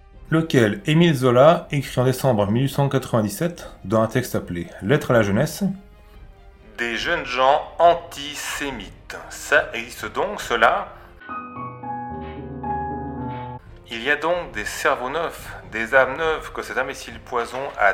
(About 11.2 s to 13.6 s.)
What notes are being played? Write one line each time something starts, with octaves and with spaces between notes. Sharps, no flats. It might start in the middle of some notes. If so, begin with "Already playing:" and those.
Already playing: F#6
B3 D#6
B2 C#6
B3 G#5
D#2
C#3 B3
D#2 G#5
C#3 B3
B2